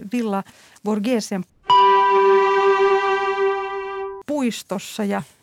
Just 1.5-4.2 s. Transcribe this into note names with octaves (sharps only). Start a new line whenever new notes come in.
G4 B5